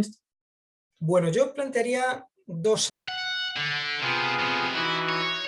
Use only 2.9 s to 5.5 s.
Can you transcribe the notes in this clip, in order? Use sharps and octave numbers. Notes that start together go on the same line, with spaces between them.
F#5
D3
C3 B3 F4 G#4
F2 C3
E3 D#4 E4 F#4
C#5